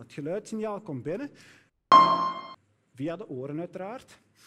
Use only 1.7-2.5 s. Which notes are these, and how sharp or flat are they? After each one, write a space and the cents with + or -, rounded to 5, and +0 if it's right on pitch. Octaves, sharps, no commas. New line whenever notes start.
C6 +10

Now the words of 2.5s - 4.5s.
via de oren uiteraard,